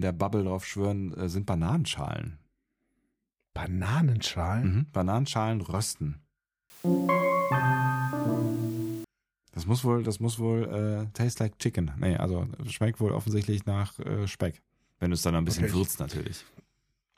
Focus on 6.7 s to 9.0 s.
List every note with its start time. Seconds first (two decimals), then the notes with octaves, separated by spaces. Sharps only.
6.84 F3 C#4
7.09 C#5 C6 C#6
7.51 C3 A5 D#6 G6
8.13 D4
8.25 A#2 E4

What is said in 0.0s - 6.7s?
der Bubble drauf schwören, äh, sind Bananenschalen. Bananenschalen? Mhm. Bananenschalen rösten.